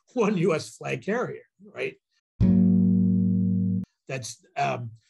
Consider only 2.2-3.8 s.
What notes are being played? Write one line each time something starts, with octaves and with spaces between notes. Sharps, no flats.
G#2 F#3 A#3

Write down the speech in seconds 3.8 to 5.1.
That's um,